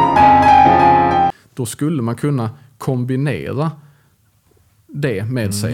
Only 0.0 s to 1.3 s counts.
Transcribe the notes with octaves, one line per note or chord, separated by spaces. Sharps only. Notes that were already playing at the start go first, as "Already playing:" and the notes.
Already playing: F2 C#3 F3 A#5 B5
F2 G#5
G#5
G5
C#3 F3
G#5
G5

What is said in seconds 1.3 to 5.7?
Då skulle man kunna kombinera det med sig.